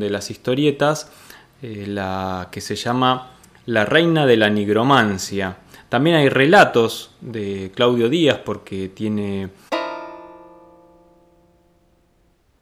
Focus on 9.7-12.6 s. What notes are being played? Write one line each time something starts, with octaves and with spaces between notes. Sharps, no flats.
F3 D4 E4 A#4 D#5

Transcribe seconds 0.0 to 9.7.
de las historietas eh, la que se llama La Reina de la Nigromancia. También hay relatos de Claudio Díaz porque tiene